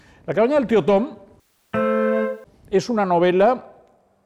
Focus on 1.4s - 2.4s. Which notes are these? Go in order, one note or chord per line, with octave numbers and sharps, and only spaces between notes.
A3 C5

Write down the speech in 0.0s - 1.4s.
La cabaña del tío Tom